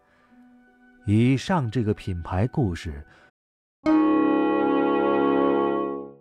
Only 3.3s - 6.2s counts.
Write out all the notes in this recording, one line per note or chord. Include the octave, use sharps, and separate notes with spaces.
C#2 C#4 D#4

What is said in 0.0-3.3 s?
以上这个品牌故事